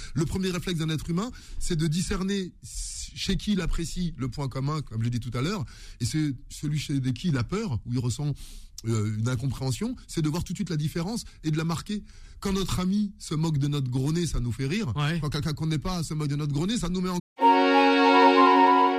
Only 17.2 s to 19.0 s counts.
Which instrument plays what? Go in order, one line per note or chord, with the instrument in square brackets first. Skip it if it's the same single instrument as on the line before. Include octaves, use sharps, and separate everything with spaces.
[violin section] C#4 F#4 A#4 [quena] A#5
[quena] G#5
A#5
B5
A#5
C6
B5
A#5
B5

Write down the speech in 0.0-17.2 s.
Le premier réflexe d'un être humain, c'est de discerner chez qui il apprécie le point commun, comme je l'ai dit tout à l'heure, et c'est celui chez qui il a peur, où il ressent euh, une incompréhension, c'est de voir tout de suite la différence et de la marquer. Quand notre ami se moque de notre gros nez, ça nous fait rire. Ouais. Quand quelqu'un qu'on n'est pas se moque de notre gros nez, ça nous met en